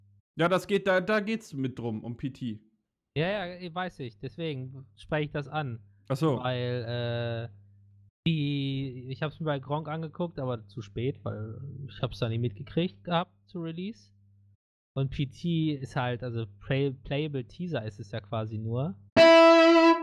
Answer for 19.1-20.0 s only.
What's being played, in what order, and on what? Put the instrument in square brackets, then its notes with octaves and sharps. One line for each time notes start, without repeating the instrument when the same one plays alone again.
[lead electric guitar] E4